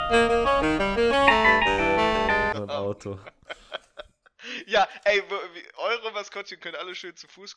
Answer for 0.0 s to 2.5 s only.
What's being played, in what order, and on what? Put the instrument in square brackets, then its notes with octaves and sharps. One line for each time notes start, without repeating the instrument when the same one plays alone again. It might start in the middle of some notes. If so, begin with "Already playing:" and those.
Already playing: [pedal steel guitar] D#5 F5
[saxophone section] A#3
A#3
C#4
D#3
G3
A#3
C#4
[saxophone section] A3 [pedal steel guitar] G#5 A#5
[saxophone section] G2 [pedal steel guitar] A5 B5
[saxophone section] G2 [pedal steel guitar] G#5 A#5
[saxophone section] E3 [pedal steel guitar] G5 A5
[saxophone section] A3
G2
[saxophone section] G#3 [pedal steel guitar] G5 A5